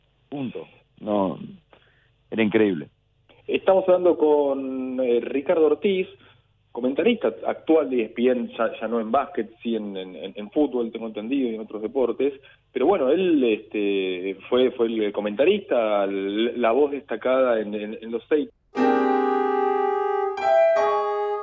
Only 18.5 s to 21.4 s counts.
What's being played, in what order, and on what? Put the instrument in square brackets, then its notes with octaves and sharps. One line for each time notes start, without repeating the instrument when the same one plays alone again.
[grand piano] A#3 C4 D4 [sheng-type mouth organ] G4 G#4
[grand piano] E5 G5
[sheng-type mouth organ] G#4 [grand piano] D#5 G#5 C#6